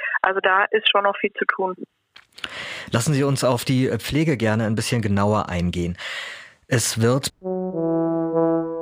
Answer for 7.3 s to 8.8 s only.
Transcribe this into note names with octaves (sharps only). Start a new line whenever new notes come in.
F#3
E3
E3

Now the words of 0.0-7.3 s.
Also da ist schon noch viel zu tun. Lassen Sie uns auf die Pflege gerne ein bisschen genauer eingehen. Es wird